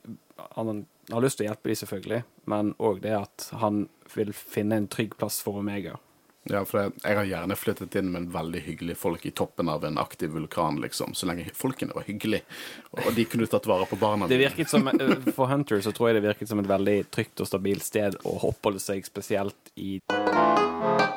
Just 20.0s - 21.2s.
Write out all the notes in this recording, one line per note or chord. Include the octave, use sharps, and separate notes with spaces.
G#2 B4
B4
E3 A3 D4 F4 A#4
E2 G#4
C#3 F3 A3
G4